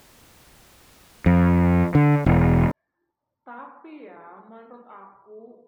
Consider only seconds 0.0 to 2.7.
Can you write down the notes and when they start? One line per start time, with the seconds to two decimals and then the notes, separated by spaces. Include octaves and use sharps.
1.26 F2
1.95 D3
2.26 E1